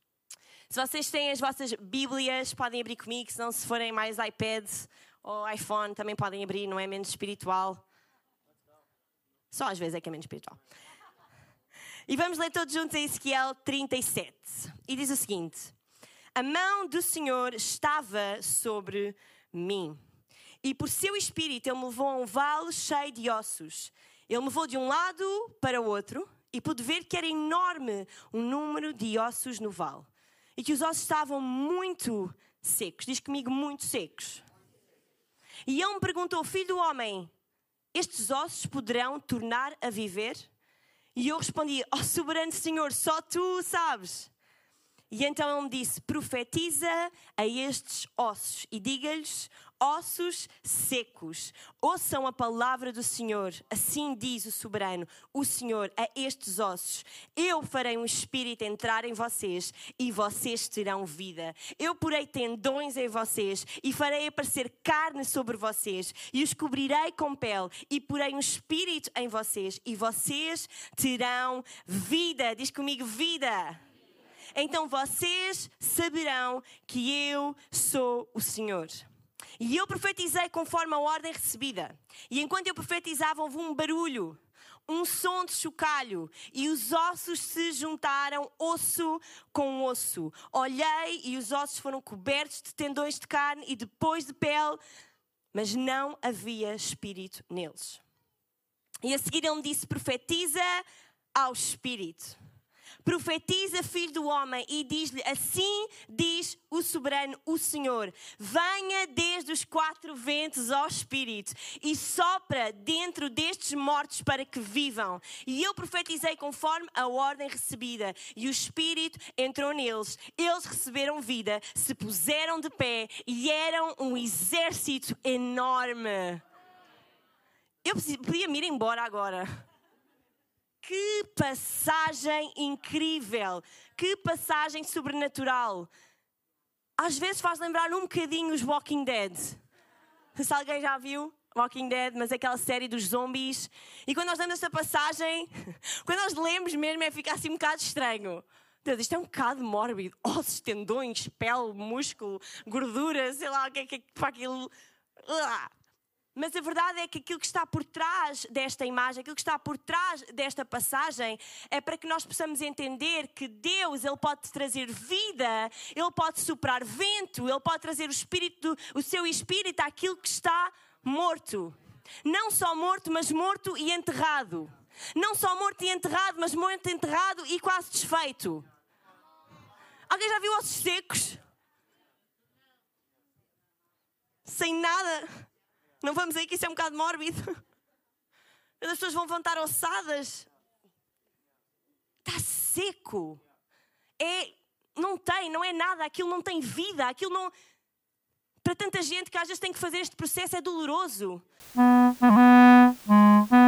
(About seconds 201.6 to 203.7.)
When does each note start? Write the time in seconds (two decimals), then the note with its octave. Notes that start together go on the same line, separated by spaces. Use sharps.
201.78 B3
202.22 B3
202.30 G#3
202.37 B3
203.09 G#3
203.52 B3